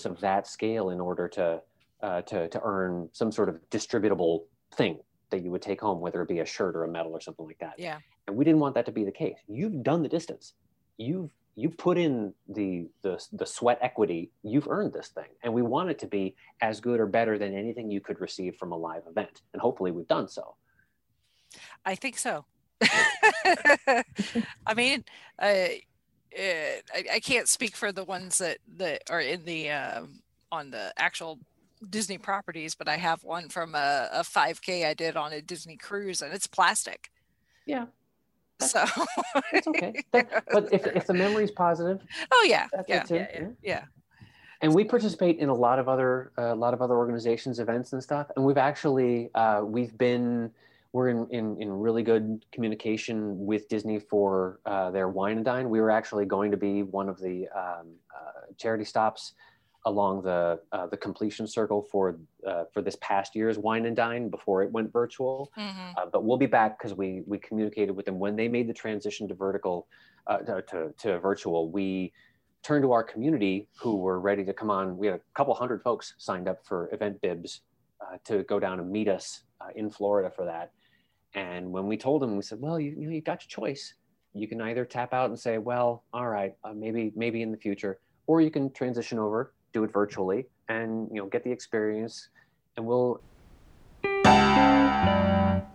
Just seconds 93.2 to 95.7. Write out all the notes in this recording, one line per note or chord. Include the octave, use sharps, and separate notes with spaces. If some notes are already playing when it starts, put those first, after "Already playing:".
G4
C#2 F#5 A5
C#4 C5
F#2 D5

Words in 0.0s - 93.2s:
of that scale in order to uh, to to earn some sort of distributable thing that you would take home, whether it be a shirt or a medal or something like that. Yeah. And we didn't want that to be the case. You've done the distance. You've you put in the the the sweat equity. You've earned this thing, and we want it to be as good or better than anything you could receive from a live event. And hopefully, we've done so. I think so. I mean, uh, uh, I, I, can't speak for the ones that that are in the um, on the actual Disney properties, but I have one from a, a 5K I did on a Disney cruise, and it's plastic. Yeah. so it's okay. That, but if, if the memory is positive, oh yeah, yeah, yeah, yeah, yeah, And we participate in a lot of other a uh, lot of other organizations, events, and stuff. And we've actually uh, we've been we're in, in, in really good communication with Disney for uh, their wine and dine. We were actually going to be one of the um, uh, charity stops along the uh, the completion circle for uh, for this past year's wine and dine before it went virtual. Mm-hmm. Uh, but we'll be back because we we communicated with them when they made the transition to vertical uh, to, to, to virtual. We turned to our community who were ready to come on. We had a couple hundred folks signed up for event bibs uh, to go down and meet us uh, in Florida for that. And when we told them, we said, "Well, you, you know, you got your choice. You can either tap out and say, well, all right, maybe maybe in the future." Or you can transition over do it virtually and you know get the experience and we'll